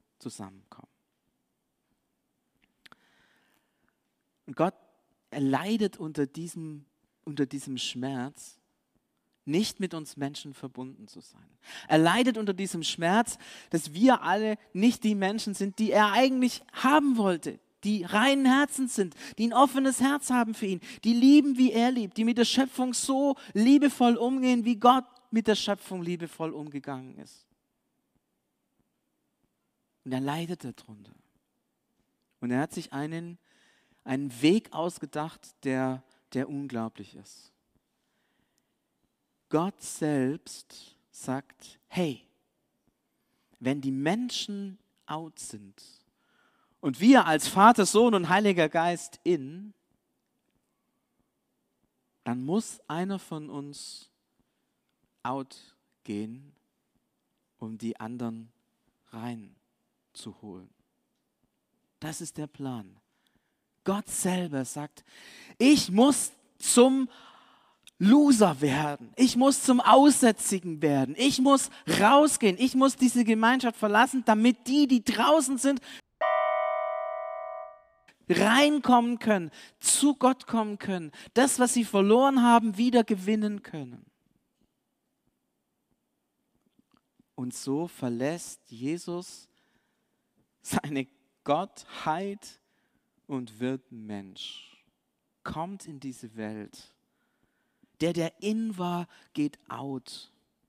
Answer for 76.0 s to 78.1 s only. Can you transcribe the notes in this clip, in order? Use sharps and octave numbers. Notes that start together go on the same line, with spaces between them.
D#5 E5 F#5 B5 C6 D6